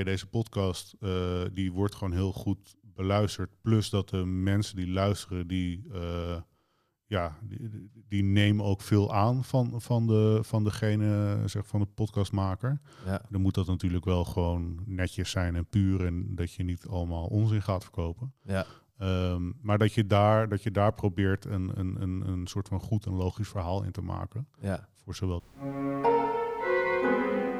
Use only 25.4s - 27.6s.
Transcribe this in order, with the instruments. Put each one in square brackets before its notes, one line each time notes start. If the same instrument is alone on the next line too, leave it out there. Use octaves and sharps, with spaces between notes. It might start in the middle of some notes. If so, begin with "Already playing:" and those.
[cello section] C#3
[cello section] A4 [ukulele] A#4 F5 A#5
[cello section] F#4 B4 C5
[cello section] G3 B3 C4 [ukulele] F4 G#4 B4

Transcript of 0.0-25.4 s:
deze podcast uh, die wordt gewoon heel goed beluisterd. Plus dat de mensen die luisteren, die, ja, die, die, nemen ook veel aan van, van, de, van degene, zeg van de podcastmaker. Ja. Dan moet dat natuurlijk wel gewoon netjes zijn en puur. En dat je niet allemaal onzin gaat verkopen. Ja. Um, maar dat je daar, dat je daar probeert een, een, een, een soort van goed en logisch verhaal in te maken. Ja. Voor zowel